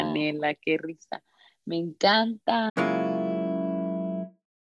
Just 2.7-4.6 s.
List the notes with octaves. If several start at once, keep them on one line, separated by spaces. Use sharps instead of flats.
F#2 C#3 G#3 A#3 E4 F4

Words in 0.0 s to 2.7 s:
panela, qué risa. Me encanta